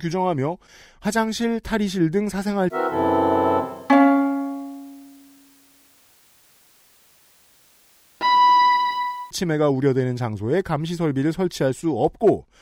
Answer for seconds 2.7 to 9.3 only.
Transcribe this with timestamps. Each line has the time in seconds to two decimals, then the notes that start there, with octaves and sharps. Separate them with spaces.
2.72 E3 C4 F#4 A#4 E5
2.91 F#2 C3 E3 C4 E4 A4
3.90 C#4 F5
8.21 B5